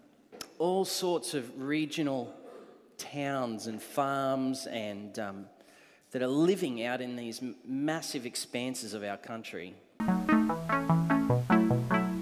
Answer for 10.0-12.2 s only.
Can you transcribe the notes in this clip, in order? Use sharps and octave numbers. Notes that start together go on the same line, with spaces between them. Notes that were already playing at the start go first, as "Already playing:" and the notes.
Already playing: A3 D#4
F#3
A3 D#4
E3
A3 C#4
E3
A3 C#4
B2
F#3 A3 E4
B2
F#3 A3 E4